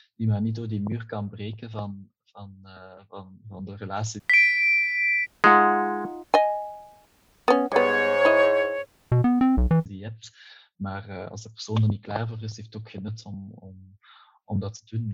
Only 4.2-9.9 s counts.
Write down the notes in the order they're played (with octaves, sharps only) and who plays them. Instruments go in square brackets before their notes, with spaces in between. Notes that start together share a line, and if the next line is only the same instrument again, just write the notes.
[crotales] B6 D7
[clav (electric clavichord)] G#3 [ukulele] D#4 F4 F#5
[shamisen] D#5 G#5
B3 C#4
[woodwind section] G#2 C#5 [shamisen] G3 B3
[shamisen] E4 D#5
[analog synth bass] B2
B3
C4
B1
E3